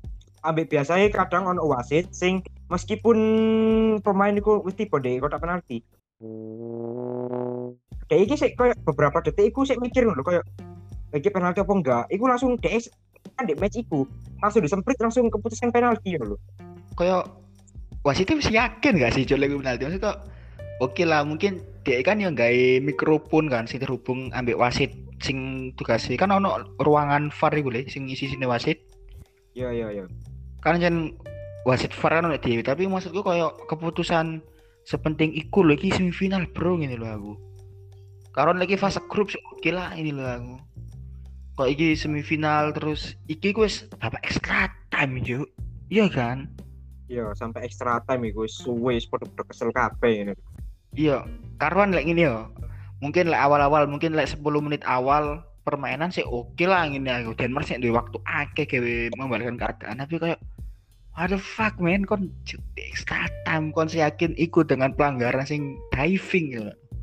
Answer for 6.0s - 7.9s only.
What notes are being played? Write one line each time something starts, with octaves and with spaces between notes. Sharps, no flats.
A2
A#2
B2
B2